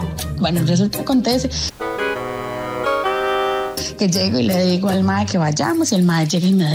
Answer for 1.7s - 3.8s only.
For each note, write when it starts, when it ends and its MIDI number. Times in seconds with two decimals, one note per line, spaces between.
1.80 1.96 45
1.80 1.96 59
1.98 2.12 55
1.98 2.12 56
1.98 2.12 61
1.98 2.12 68
1.98 2.12 71
2.15 2.81 44
2.15 2.81 47
2.84 3.00 61
2.84 3.00 63
2.84 3.00 68
2.84 3.00 70
2.84 3.00 73
3.04 3.74 54
3.04 3.74 60
3.04 3.74 63
3.04 3.74 67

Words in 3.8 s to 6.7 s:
que llego y le digo al mae que vayamos y el mae llega y me